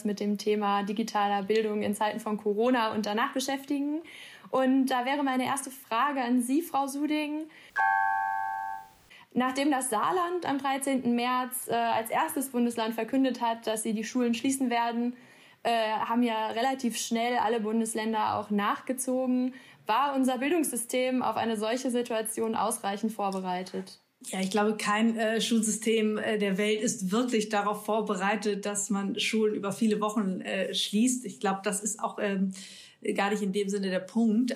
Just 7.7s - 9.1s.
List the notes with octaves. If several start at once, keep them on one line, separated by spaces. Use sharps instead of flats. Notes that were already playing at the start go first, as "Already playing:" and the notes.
G5 A5 C#6 G6 G#6